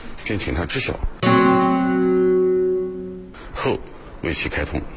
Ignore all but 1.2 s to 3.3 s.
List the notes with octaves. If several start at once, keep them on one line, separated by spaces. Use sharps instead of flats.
F#3 C4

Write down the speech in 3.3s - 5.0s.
后为其开通。